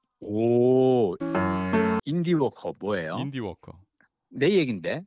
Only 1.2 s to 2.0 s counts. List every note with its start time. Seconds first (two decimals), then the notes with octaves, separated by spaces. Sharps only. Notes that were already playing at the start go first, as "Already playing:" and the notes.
Already playing: E3 C#4
1.35 F#2
1.73 A3